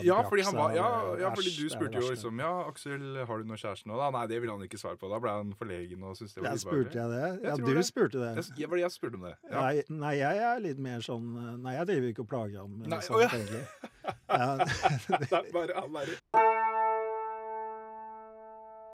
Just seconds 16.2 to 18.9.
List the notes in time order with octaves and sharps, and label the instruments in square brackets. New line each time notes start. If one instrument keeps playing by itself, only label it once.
[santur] A3 A4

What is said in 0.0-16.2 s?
Ja, fordi, han var, ja, ja, fordi du spurte jo liksom Ja, Aksel, har du noe kjæreste nå? Da? Nei, det ville han ikke svare på. Da ble han forlegen og syntes det var Ja, spurte jeg det? Ja, du det. spurte det. Jeg, jeg, jeg spurte om det. Ja. Nei, nei, jeg er litt mer sånn Nei, jeg driver ikke og plager ham. Nei, sånt, oh, ja. Ja, bare,